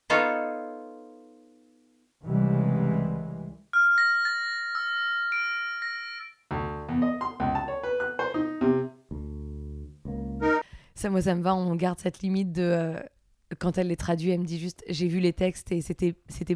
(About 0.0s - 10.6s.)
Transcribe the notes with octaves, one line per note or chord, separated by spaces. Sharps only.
B3 D#4 F4 A4 C#5
C2 C#3 E3 G3 G#3
F6
A#6
A6
E6
D7
A#6
D2
E2
D#5
C6
C#2
A5
C#5
B4
F#6
C5
D#4
C3
D2
C#2 A#3
D#4 A#4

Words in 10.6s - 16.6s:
ça, moi, ça me va. On garde cette limite de quand elle les traduit, elle me dit juste j'ai vu les textes et c'était c'était